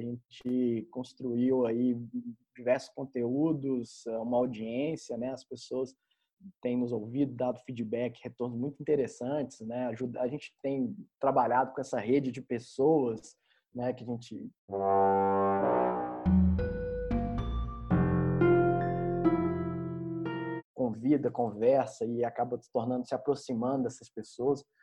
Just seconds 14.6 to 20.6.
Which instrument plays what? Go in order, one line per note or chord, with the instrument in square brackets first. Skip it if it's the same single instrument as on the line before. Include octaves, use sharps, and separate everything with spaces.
[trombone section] G2
B1
[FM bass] E2 [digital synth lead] F#3
[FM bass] G#1 [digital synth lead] B4
[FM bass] G1 [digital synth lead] A#3
[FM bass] A#1 [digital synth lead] D6
[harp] F1
F4
A6
E4
A#4